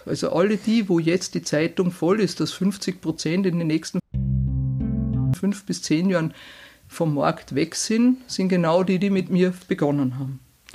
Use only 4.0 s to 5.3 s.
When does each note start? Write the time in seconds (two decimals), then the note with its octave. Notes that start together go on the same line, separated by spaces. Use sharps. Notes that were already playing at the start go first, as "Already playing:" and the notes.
4.14 C2
4.47 C3
4.80 C2 A3 C4
5.13 C3